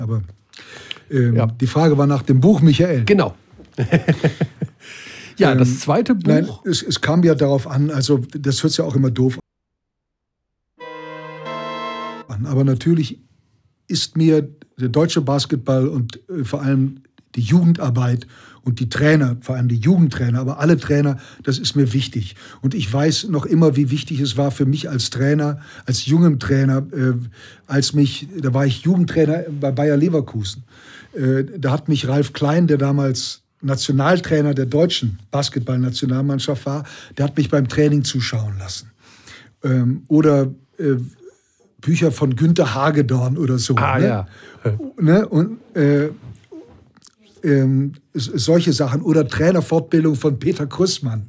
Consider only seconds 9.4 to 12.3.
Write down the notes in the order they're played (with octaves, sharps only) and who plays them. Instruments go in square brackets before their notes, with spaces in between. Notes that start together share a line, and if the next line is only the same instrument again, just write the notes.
[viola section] D#3 C5 [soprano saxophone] B4
[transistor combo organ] A#3 E4 A4 [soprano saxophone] E5 [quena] C6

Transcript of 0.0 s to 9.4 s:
Aber ähm, ja. die Frage war nach dem Buch, Michael. Genau. ja, das ähm, zweite Buch. Nein, es, es kam ja darauf an, also das hört sich ja auch immer doof